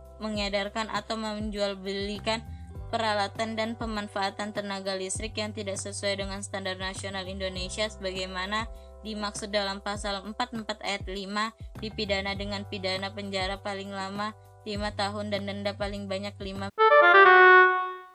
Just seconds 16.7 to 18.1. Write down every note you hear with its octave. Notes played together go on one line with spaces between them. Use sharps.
A4
D5
F4
G4
F#4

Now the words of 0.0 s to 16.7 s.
mengedarkan atau menjual belikan peralatan dan pemanfaatan tenaga listrik yang tidak sesuai dengan standar nasional Indonesia sebagaimana dimaksud dalam pasal 44 ayat 5 dipidana dengan pidana penjara paling lama 5 tahun dan denda paling banyak 5